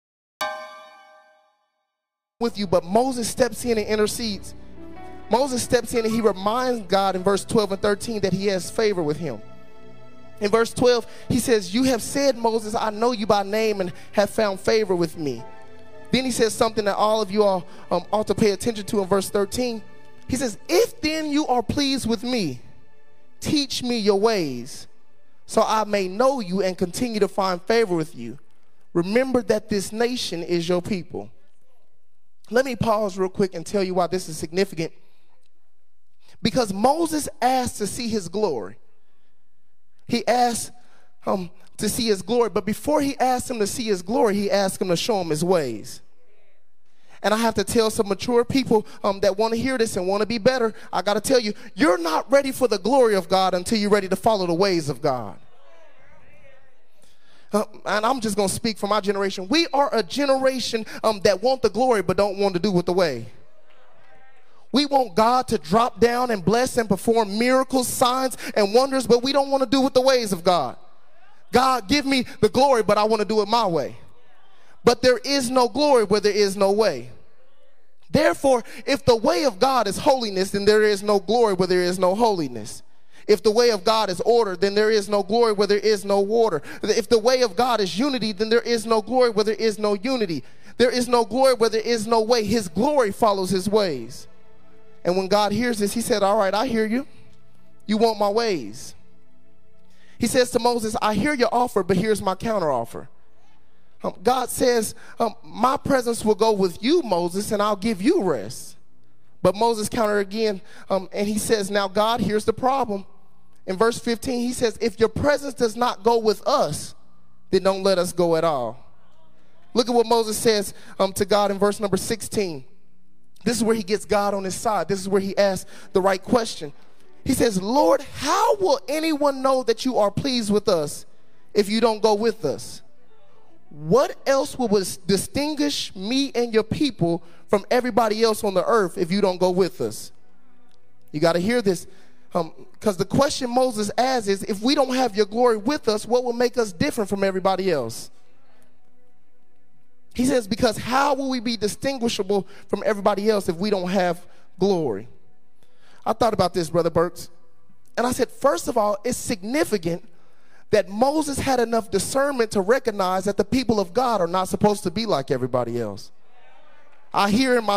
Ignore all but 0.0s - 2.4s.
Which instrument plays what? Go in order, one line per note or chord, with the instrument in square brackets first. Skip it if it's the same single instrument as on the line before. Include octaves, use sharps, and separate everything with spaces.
[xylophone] D#5 G5 G#5 C6 D6 G6